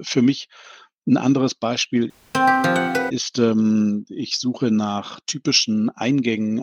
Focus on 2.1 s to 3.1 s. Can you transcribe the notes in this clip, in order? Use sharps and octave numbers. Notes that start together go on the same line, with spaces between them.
C4
G4
F3
F#5
B4